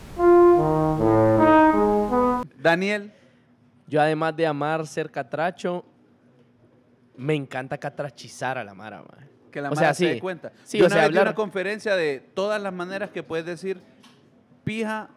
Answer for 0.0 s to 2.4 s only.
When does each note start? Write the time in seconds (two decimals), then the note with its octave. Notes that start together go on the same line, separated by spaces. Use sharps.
0.19 F4
0.57 D#3
0.98 A2
1.39 D#4
1.73 G#3
2.10 B3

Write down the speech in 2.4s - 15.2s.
Daniel. Yo además de amar ser catracho, me encanta catrachizar a la mara, maje. Que la O Mara sea, se sí. dé cuenta. Sí, Yo o una sea, vez di hablar- una conferencia de todas las maneras que puedes decir pija